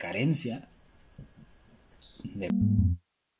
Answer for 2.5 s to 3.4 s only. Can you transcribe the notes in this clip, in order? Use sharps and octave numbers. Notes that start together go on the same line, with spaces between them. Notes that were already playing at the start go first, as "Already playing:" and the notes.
Already playing: G3 A#3
G#2
F2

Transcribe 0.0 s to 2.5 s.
carencia, de